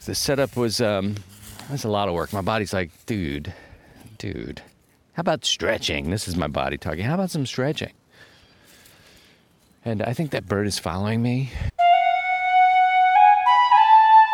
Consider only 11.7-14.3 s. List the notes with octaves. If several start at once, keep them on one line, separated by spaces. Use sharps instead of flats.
F5
F#5
G#5
B5
G#5
A5